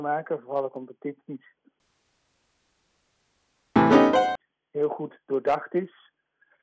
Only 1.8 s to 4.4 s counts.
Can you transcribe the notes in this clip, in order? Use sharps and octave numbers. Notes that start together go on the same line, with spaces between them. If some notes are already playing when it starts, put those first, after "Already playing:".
A2 C3 E3
A3 B3 C#4 D#4 G4
C5 F#5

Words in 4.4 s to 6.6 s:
heel goed doordacht is.